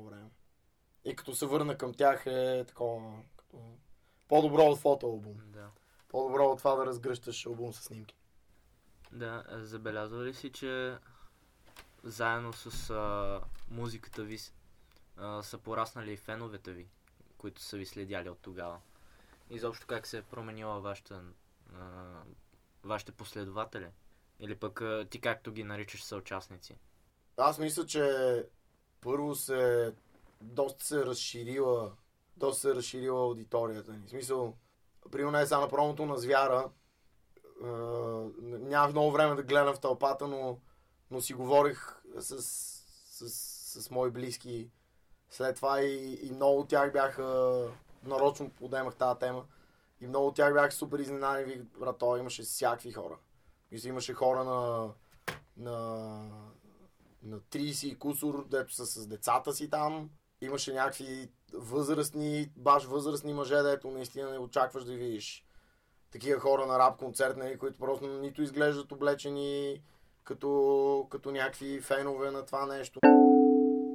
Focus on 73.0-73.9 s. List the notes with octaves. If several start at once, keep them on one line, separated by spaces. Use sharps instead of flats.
C4 D4 A4 F#5